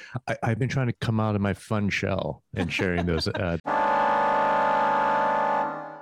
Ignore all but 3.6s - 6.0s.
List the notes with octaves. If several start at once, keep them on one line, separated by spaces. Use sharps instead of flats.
D#3 G#3 A#3 B3 C#4 D4